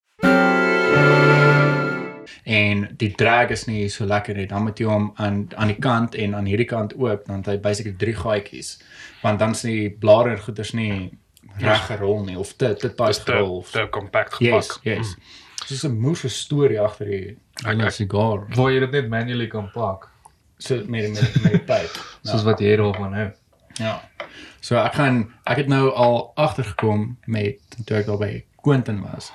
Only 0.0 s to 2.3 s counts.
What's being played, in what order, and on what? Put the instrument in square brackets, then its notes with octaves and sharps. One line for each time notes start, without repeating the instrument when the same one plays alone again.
[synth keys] F#3 C4 G4 [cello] E4 A4 [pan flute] F6
[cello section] B2 D3 D4